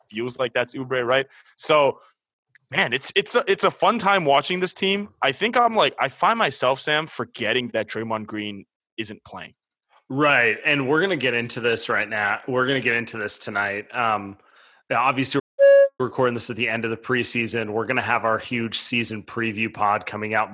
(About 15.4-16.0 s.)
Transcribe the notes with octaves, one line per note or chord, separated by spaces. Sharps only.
C#5